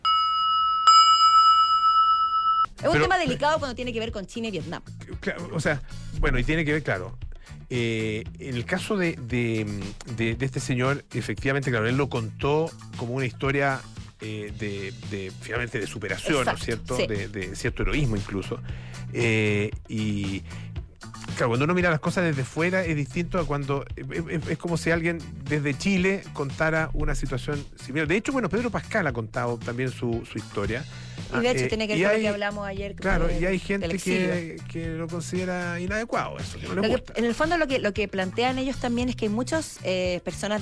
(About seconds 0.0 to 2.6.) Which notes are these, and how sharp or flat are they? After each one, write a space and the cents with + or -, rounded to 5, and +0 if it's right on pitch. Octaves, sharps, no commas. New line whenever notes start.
E6 -20
E6 -10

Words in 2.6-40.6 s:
es un tema delicado cuando tiene que ver con China y Vietnam. Claro, o sea, bueno, y tiene que ver, claro. eh, en el caso de, de, de- de este señor, efectivamente, claro, él lo contó como una historia eh, de, de, finalmente, de superación, ¿no es cierto? sí. De, de cierto heroísmo incluso. Eh, y, Claro, cuando uno mira las cosas desde fuera es distinto a cuando. Es, como si alguien desde Chile contara una situación similar. De hecho, bueno, Pedro Pascal ha contado también su, su historia. Y de hecho eh, tiene que ver con lo que hablamos ayer. Claro, de- y hay gente que, que lo considera inadecuado, eso, que no que- en el fondo lo que, lo que plantean ellos también es que hay muchas eh, personas